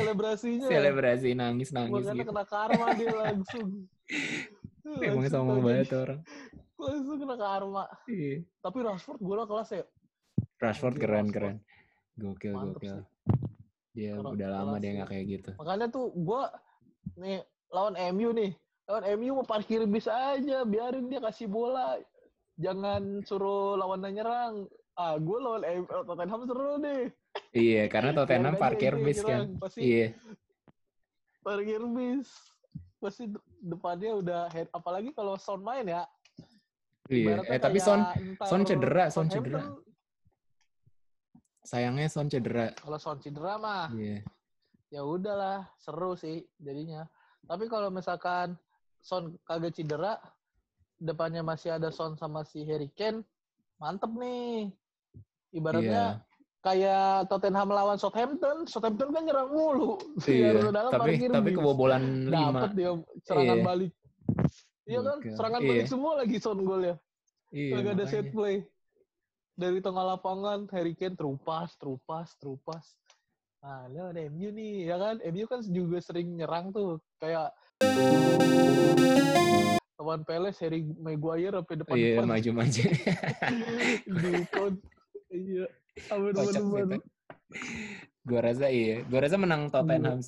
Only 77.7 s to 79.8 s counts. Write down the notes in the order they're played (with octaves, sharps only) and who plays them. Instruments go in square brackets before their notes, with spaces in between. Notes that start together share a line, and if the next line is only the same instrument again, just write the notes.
[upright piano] G#2 [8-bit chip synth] C4
[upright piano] C3
D#3
F3
[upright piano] D#3 [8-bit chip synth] C4
[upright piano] F3
C#3
F3
D#3
[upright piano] F3 [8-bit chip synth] C4
[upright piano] D#3 [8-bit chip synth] C#4
[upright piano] G#2 [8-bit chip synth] F4
[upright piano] A#2
G#2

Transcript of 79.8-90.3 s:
lawan Peles, Harry Maguire sampai Iya, depan-depan. maju-maju. Iya. Kocak sih depan-depan. itu. Gua rasa iya. Gua rasa menang Tottenham Iya.